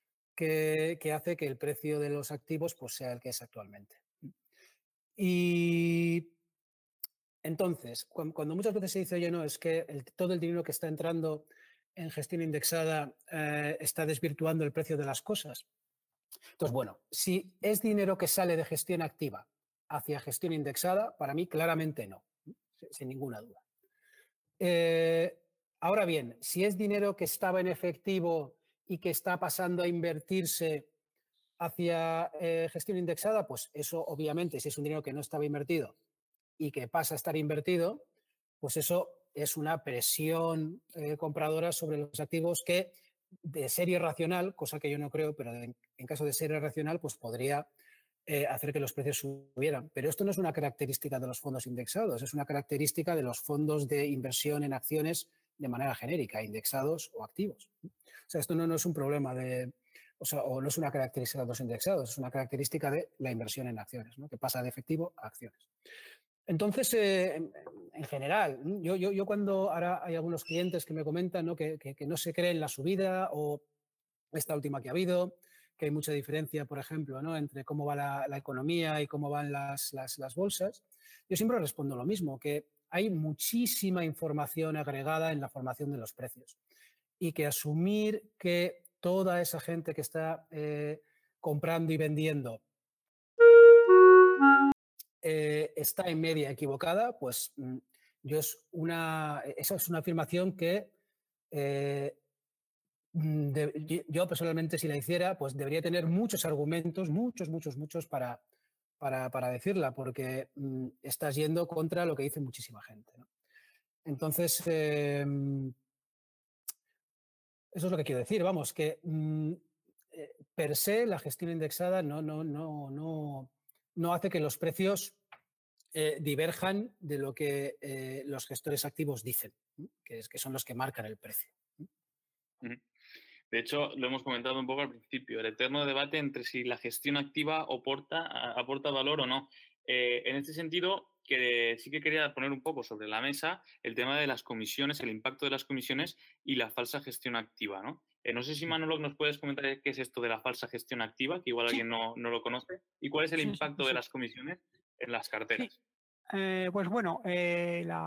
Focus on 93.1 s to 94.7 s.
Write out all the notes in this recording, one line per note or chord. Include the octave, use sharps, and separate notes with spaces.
A#4
F#4
C#4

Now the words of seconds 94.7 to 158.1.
eh, está en media equivocada, pues mm, yo es una, esa es una afirmación que eh, mm, yo personalmente si la hiciera, pues debería tener muchos argumentos, muchos, muchos, muchos para, para, decirla, porque mm, estás yendo contra lo que dice muchísima gente. Entonces, em, eso es lo que quiero decir. Vamos, que mm, eh, per se la gestión indexada no, no, no, no, no hace que los precios diverjan de lo que los gestores activos dicen, que, es, que son los que marcan el precio. De hecho, lo hemos comentado un poco al principio, el eterno debate entre si la gestión activa aporta, aporta valor o no. Eh, en este sentido, que sí que quería poner un poco sobre la mesa el tema de las comisiones, el impacto de las comisiones y la falsa gestión activa. ¿no? Eh, no sé si Manolo nos puedes comentar qué es esto de la falsa gestión activa, que igual alguien no, lo conoce, y cuál es el impacto de las comisiones en las carteras. Eh, pues bueno, eh,